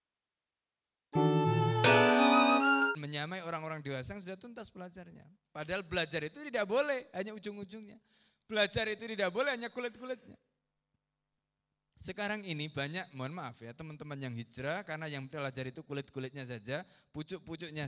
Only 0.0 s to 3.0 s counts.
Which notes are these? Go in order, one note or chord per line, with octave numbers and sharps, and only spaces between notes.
D#3 E3 D4 F#4 A4
A#2
B3 D4 E4 G#4 A#5 G6
C#4 D#6
F6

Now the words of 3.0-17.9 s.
menyamai orang-orang dewasa yang sudah tuntas belajarnya. Padahal belajar itu tidak boleh hanya ujung-ujungnya. Belajar itu tidak boleh hanya kulit-kulitnya. Sekarang ini banyak, mohon maaf ya teman-teman yang hijrah karena yang belajar itu kulit-kulitnya saja, pucuk-pucuknya